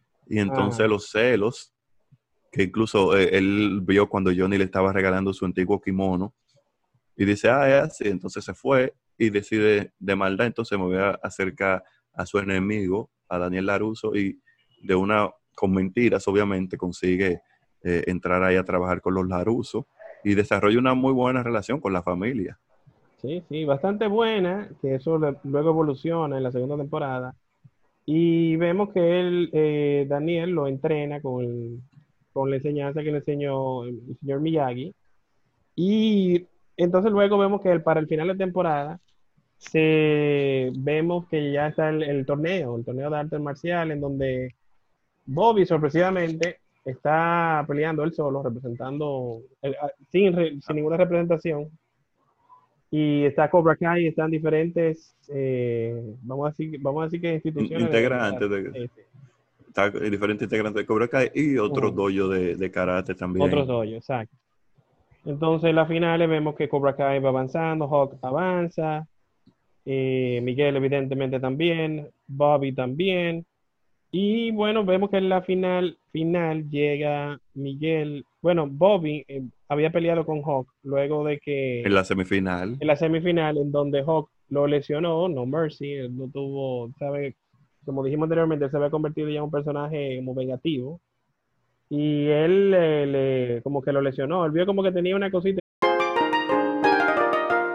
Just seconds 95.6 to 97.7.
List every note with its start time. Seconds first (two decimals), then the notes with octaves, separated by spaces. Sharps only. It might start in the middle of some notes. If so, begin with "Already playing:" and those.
95.82 F4 G#4 C5 C6
96.00 D6
96.16 D#4 A#4 A#5
96.33 A#5
96.49 D4 G#4 C5
96.83 D#4 G4 A#4 G#5
96.92 G5
97.00 F5
97.08 D#5
97.17 F4 A#4 D5
97.33 D#5
97.50 F4 A#4 F5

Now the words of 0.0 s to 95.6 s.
y entonces Ajá. los celos, que incluso eh, él vio cuando Johnny le estaba regalando su antiguo kimono y dice, ah, es así, entonces se fue y decide de maldad, entonces me voy a acercar a su enemigo, a Daniel Laruso y de una, con mentiras obviamente, consigue eh, entrar ahí a trabajar con los Laruso y desarrolla una muy buena relación con la familia. Sí, sí, bastante buena, que eso luego evoluciona en la segunda temporada. Y vemos que él, eh, Daniel, lo entrena con, con la enseñanza que le enseñó el señor Miyagi. Y entonces luego vemos que el- para el final de temporada se, vemos que ya está el, el torneo, el torneo de artes marciales, en donde Bobby sorpresivamente está peleando él solo, representando, eh, ah, sin, sin ninguna representación. Y está Cobra Kai, están diferentes, eh, vamos, a decir, vamos a decir que instituciones. Integrantes de- Sí, sí. Está el diferente integrante de Cobra Kai y otros Ujú. dojo de, de karate también. Otros dos, exacto. Entonces, en las finales vemos que Cobra Kai va avanzando, Hawk avanza, eh, Miguel evidentemente también, Bobby también. Y bueno, vemos que en la final, final llega Miguel, bueno, Bobby eh, había peleado con Hawk luego de que En la semifinal. en la semifinal en donde Hawk lo lesionó, no mercy, él no tuvo, sabe, como dijimos anteriormente, él se había convertido ya en un personaje como vengativo. Y él le, le- como que lo lesionó, él vio como que tenía una cosita